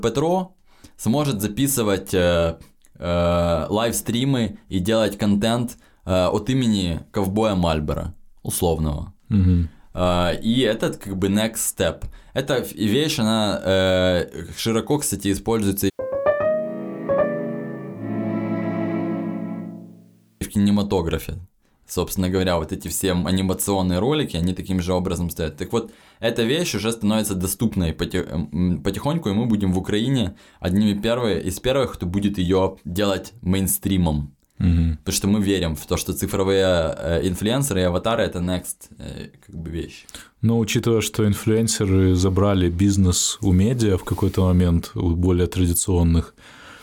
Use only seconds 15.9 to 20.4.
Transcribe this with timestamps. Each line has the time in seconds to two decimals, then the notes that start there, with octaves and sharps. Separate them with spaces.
15.99 C5
16.12 C#5
16.26 D5
16.40 C#3 E3 G3 A#3 D#5
17.09 C#5
17.18 D5
17.98 A2 F3 G#3 C#4 E4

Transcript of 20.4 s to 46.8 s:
в кинематографе. Собственно говоря, вот эти все анимационные ролики, они таким же образом стоят. Так вот, эта вещь уже становится доступной м, потихоньку, и мы будем в Украине одними первые, из первых, кто будет ее делать мейнстримом. Мгм. Потому что мы верим в то, что цифровые э, инфлюенсеры и аватары это next э, как бы вещь. Но учитывая, что инфлюенсеры забрали бизнес у медиа в какой-то момент, у более традиционных,